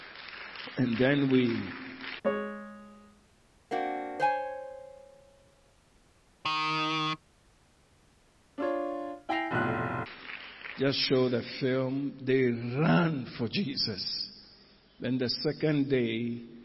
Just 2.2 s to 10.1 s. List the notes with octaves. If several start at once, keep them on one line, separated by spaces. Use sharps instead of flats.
G#3 C#5
A#3 C4 D4 F#4
C5 C#5 G#5
D#3
D4 F4 C#5
E4 G5 G#5 A#6 C7 F7
F1 B1 A2 F4 F#6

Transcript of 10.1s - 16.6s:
just show the film, they ran for Jesus. Then the second day,